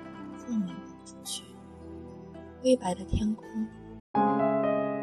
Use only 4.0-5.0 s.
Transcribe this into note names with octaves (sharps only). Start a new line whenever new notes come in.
C#3 G#3 C4 G#5
E5
D#5